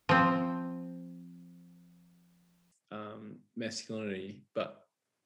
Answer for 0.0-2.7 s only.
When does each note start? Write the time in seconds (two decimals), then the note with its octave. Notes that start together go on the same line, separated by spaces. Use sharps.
0.09 F3 C4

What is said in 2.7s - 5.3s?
um, masculinity, but